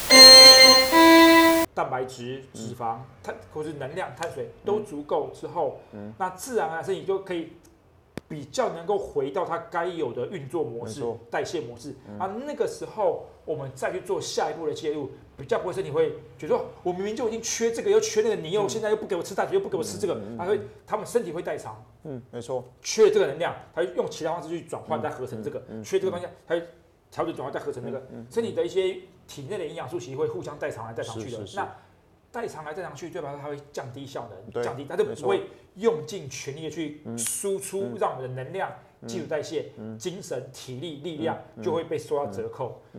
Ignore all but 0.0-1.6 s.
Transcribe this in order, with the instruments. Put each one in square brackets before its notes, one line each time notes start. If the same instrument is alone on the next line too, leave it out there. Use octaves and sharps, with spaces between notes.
[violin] C4 C7
E4